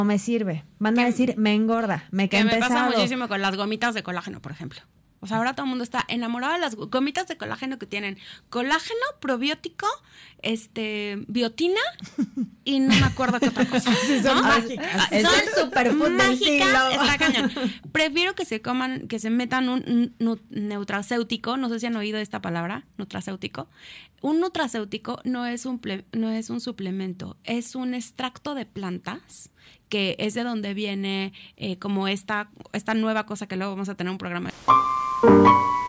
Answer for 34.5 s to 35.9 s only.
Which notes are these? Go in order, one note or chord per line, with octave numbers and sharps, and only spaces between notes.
C6 D6
G2 A#3
B5 C#6